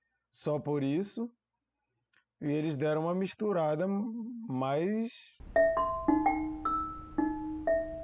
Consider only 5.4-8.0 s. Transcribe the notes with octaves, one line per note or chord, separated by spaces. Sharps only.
E5
C6
D#4
G5
E6
D#4
E5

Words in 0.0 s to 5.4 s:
só por isso e eles deram uma misturada mais